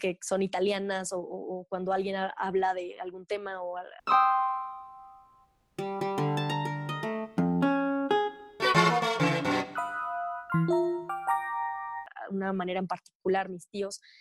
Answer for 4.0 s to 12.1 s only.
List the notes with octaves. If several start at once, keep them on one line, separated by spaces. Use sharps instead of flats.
G5 C6 D#6 E6
G3
G3
D3
A5
A#5
A#4
D#5
A3
F2
C#4
G#4
A3 F#4 B4
A2 E3 G#3
A#3
A3
C#3 E3
F#2 B2
F5 B5 D#6 E6 F#6
E3 C6 F6
F4 E5 A#5
G5 D6 F6
G5 A#5 D6 A#6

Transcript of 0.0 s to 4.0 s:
que son italianas o, cuando alguien habla de algún tema o